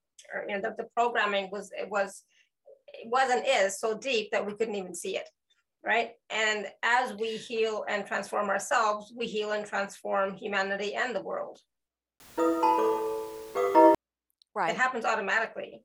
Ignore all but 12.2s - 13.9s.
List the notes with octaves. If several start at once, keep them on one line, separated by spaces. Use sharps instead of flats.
E4 B4 E5 D#6
F#4 A5 B5 C6
A4 C#5 D6
G4 B4 F5 D6 D#6
E4 G4 B4 D#5 A#5 C#6